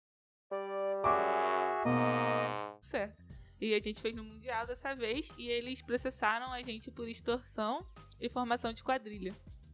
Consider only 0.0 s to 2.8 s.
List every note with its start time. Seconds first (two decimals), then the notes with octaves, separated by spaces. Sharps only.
0.52 G3 D5
1.04 F#2 F#4 G#4 E5 C#6 D6
1.85 G#2 B2 A#3 D#5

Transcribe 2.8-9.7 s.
certo. E a gente fez no Mundial dessa vez e eles processaram a gente por extorsão e formação de quadrilha.